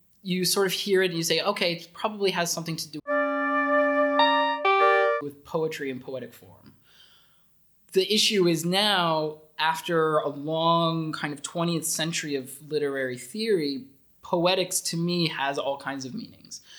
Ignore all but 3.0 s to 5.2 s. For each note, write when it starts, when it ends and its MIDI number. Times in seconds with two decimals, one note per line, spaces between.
3.08 4.66 61
3.08 4.66 74
4.19 4.55 82
4.65 5.04 67
4.80 5.16 70
4.80 5.16 74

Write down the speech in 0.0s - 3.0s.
you sort of hear it and you say, okay, it probably has something to do